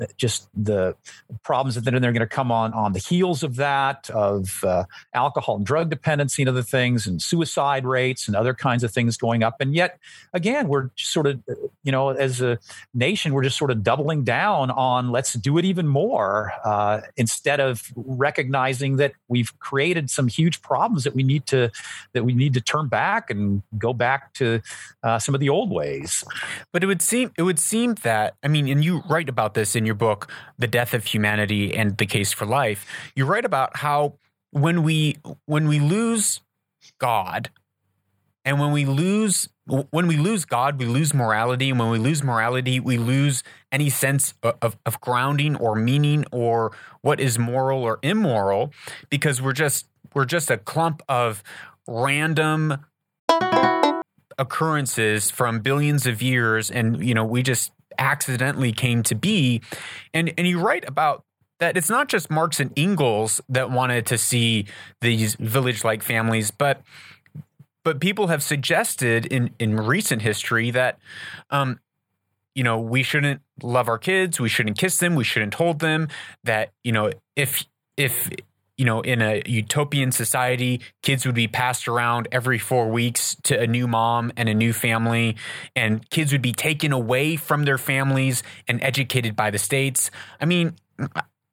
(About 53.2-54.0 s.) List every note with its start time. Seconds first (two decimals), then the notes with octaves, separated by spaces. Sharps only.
53.29 E4
53.41 F#4
53.52 C4 E4
53.63 F#4
53.83 D4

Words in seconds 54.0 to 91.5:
occurrences from billions of years and you know we just accidentally came to be. And and you write about that it's not just Marx and Engels that wanted to see these village-like families, but but people have suggested in in recent history that um, you know we shouldn't love our kids, we shouldn't kiss them, we shouldn't hold them. That you know if if you know, in a utopian society, kids would be passed around every four weeks to a new mom and a new family, and kids would be taken away from their families and educated by the states. I mean,